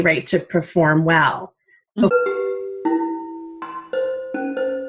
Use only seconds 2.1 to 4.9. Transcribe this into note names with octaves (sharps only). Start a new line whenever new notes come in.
B4
G4
E4
C6
C5
C#4
C5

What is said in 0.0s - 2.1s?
right, to perform well Mm-hmm.